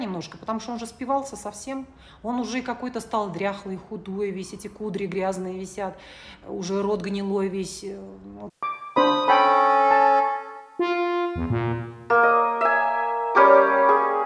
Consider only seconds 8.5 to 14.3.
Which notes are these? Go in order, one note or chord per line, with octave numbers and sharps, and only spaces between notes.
D6
D4 C5 B5 D#6
C#4 A4 G5 B5
A5
F4
E2
A#2
A#3
D#5
E5 G#5
G3 C#4 G4 D6
G#4